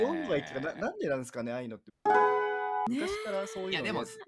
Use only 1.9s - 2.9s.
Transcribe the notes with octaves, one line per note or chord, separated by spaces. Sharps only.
G#4 B4 F#5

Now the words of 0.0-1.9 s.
読むはいいってかななんでなんですかねああいうのって。